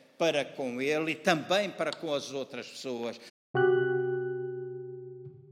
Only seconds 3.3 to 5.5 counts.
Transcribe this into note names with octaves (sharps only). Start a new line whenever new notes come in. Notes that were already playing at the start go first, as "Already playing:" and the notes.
C3 F#4 G4 F#6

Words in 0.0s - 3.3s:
para com Ele e também para com as outras pessoas.